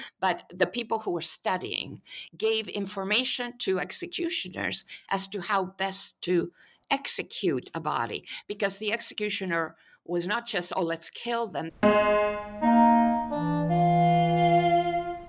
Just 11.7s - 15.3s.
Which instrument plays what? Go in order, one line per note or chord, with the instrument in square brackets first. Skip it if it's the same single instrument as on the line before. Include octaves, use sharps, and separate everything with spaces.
[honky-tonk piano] G#3
[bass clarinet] A#3 [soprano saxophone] D#4
[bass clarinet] E3 [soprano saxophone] D4
[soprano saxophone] F4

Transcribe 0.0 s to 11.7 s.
but the people who were studying gave information to executioners as to how best to execute a body, because the executioner was not just, oh, let's kill them.